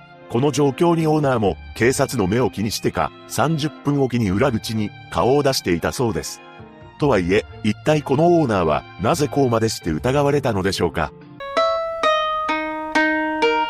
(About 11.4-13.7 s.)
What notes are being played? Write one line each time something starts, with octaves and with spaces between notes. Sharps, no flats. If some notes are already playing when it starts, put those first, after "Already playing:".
Already playing: C#5
E5
D#5
D#4
D#4
A#4